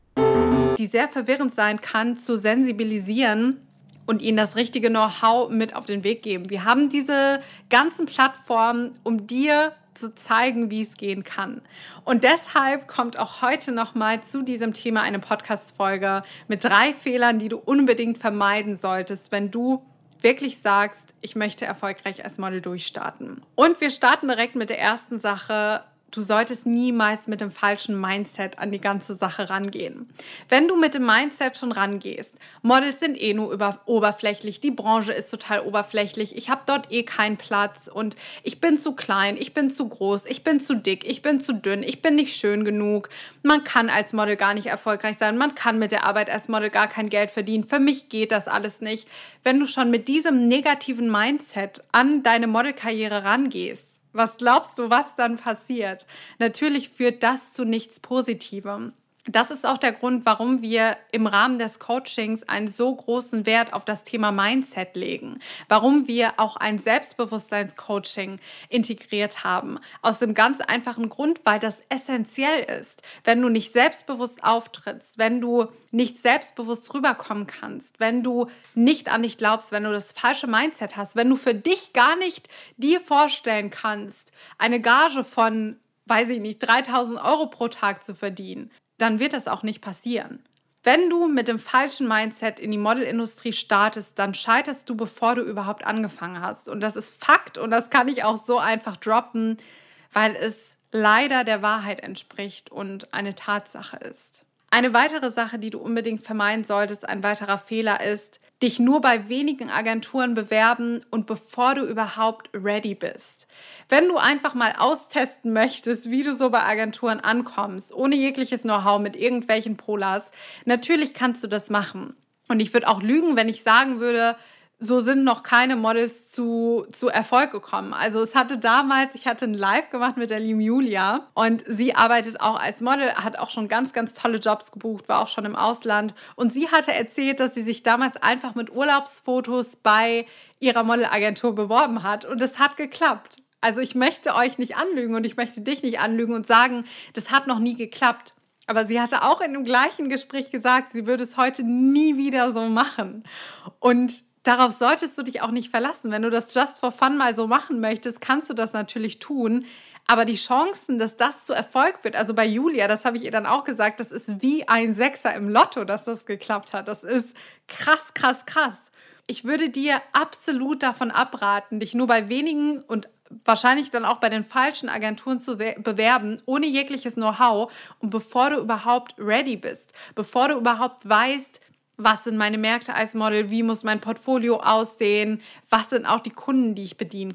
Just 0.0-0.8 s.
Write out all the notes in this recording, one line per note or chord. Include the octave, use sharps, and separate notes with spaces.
C3 A4
E2
C3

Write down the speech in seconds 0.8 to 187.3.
die sehr verwirrend sein kann, zu sensibilisieren und ihnen das richtige Know-how mit auf den Weg geben. Wir haben diese ganzen Plattformen, um dir zu zeigen, wie es gehen kann. Und deshalb kommt auch heute nochmal zu diesem Thema eine Podcast-Folge mit drei Fehlern, die du unbedingt vermeiden solltest, wenn du wirklich sagst, ich möchte erfolgreich als Model durchstarten. Und wir starten direkt mit der ersten Sache, du solltest niemals mit dem falschen Mindset an die ganze Sache rangehen. Wenn du mit dem Mindset schon rangehst, Models sind eh nur über, oberflächlich, die Branche ist total oberflächlich, ich habe dort eh keinen Platz und ich bin zu klein, ich bin zu groß, ich bin zu dick, ich bin zu dünn, ich bin nicht schön genug, man kann als Model gar nicht erfolgreich sein, man kann mit der Arbeit als Model gar kein Geld verdienen, für mich geht das alles nicht. Wenn du schon mit diesem negativen Mindset an deine Modelkarriere rangehst, was glaubst du, was dann passiert? Natürlich führt das zu nichts Positivem. Das ist auch der Grund, warum wir im Rahmen des Coachings einen so großen Wert auf das Thema Mindset legen. Warum wir auch ein Selbstbewusstseinscoaching integriert haben. Aus dem ganz einfachen Grund, weil das essentiell ist. Wenn du nicht selbstbewusst auftrittst, wenn du nicht selbstbewusst rüberkommen kannst, wenn du nicht an dich glaubst, wenn du das falsche Mindset hast, wenn du für dich gar nicht dir vorstellen kannst, eine Gage von weiß ich nicht, 3000 Euro pro Tag zu verdienen, dann wird das auch nicht passieren. Wenn du mit dem falschen Mindset in die Modelindustrie startest, dann scheiterst du, bevor du überhaupt angefangen hast. Und das ist Fakt und das kann ich auch so einfach droppen, weil es leider der Wahrheit entspricht und eine Tatsache ist. Eine weitere Sache, die du unbedingt vermeiden solltest, ein weiterer Fehler ist, dich nur bei wenigen Agenturen bewerben und bevor du überhaupt ready bist. Wenn du einfach mal austesten möchtest, wie du so bei Agenturen ankommst, ohne jegliches Know-how mit irgendwelchen Polas, natürlich kannst du das machen. Und ich würde auch lügen, wenn ich sagen würde, so sind noch keine Models zu, zu Erfolg gekommen. Also es hatte damals, ich hatte ein Live gemacht mit der lieben Julia und sie arbeitet auch als Model, hat auch schon ganz, ganz tolle Jobs gebucht, war auch schon im Ausland und sie hatte erzählt, dass sie sich damals einfach mit Urlaubsfotos bei ihrer Modelagentur beworben hat und es hat geklappt. Also ich möchte euch nicht anlügen und ich möchte dich nicht anlügen und sagen, das hat noch nie geklappt. Aber sie hatte auch in dem gleichen Gespräch gesagt, sie würde es heute nie wieder so machen. Und darauf solltest du dich auch nicht verlassen. Wenn du das just for fun mal so machen möchtest, kannst du das natürlich tun. Aber die Chancen, dass das zu Erfolg wird, also bei Julia, das habe ich ihr dann auch gesagt, das ist wie ein Sechser im Lotto, dass das geklappt hat. Das ist krass, krass, krass. Ich würde dir absolut davon abraten, dich nur bei wenigen und wahrscheinlich dann auch bei den falschen Agenturen zu bewerben, ohne jegliches Know-how und bevor du überhaupt ready bist, bevor du überhaupt weißt, was sind meine Märkte als Model, wie muss mein Portfolio aussehen, was sind auch die Kunden, die ich bedienen